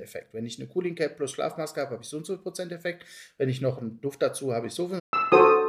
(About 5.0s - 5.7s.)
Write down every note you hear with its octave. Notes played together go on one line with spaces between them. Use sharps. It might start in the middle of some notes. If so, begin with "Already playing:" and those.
E6
F#4 A4 C5 D#6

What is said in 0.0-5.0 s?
Effekt. Wenn ich eine Cooling Cap plus Schlafmaske habe, habe ich so und so viel Prozent Effekt. Wenn ich noch einen Duft dazu habe, habe ich so viel.